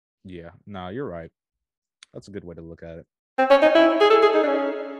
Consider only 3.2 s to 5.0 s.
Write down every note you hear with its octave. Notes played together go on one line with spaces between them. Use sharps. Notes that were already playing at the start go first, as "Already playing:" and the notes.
C4
C#4
D#4
E4
G#4
A4
G#4
D#4
D4
C#4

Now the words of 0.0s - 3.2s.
yeah, no, you're right. That's a good way to look at it.